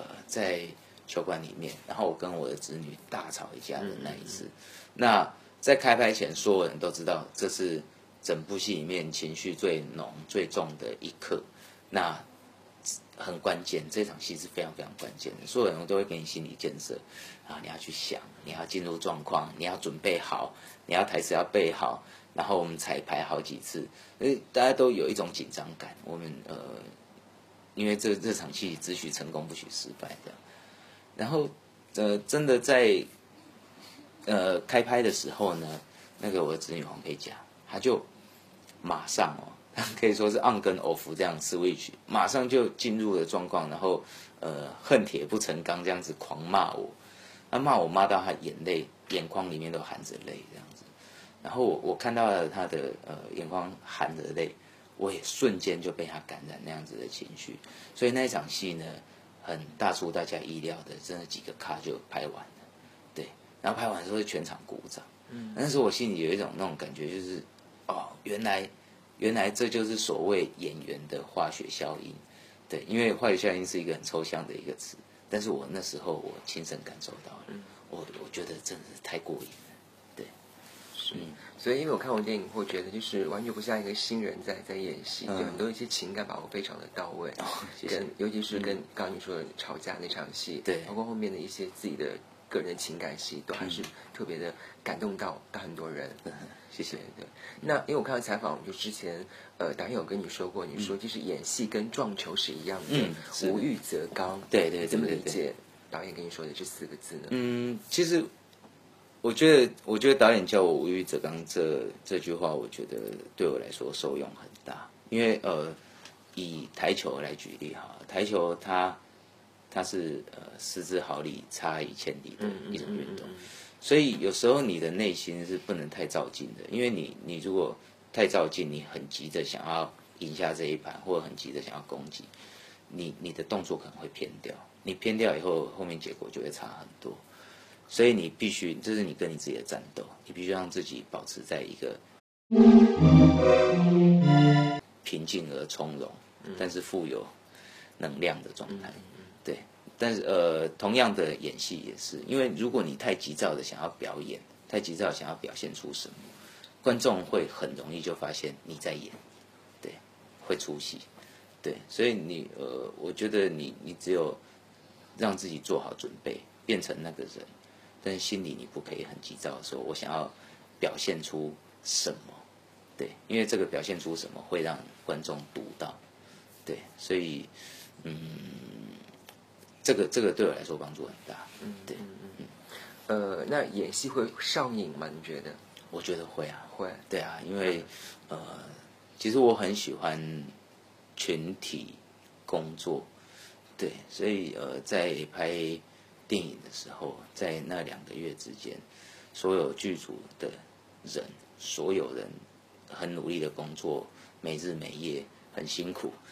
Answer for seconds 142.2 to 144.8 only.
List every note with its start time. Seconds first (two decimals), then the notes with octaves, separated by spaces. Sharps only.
142.50 A3 A#3 G4 G#4
142.95 E2 D#3 C4 D#4 D6
143.34 F#4 B4 C5 D#5 D6 E6
143.67 F3
144.19 D3 F5 B5 A6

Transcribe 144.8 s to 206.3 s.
平静而从容，但是富有能量的状态。对，但是呃，同样的演戏也是，因为如果你太急躁的想要表演，太急躁想要表现出什么，观众会很容易就发现你在演，对，会出戏。对，所以你呃，我觉得你你只有让自己做好准备，变成那个人，但是心里你不可以很急躁的说，我想要表现出什么，对，因为这个表现出什么会让观众读到，对，所以嗯，这个这个对我来说帮助很大，嗯对嗯，呃，那演戏会上瘾吗？你觉得？我觉得会啊，会。对啊，因为呃，其实我很喜欢群体工作，对，所以呃，在拍电影的时候，在那两个月之间，所有剧组的人，所有人很努力的工作，没日没夜，很辛苦，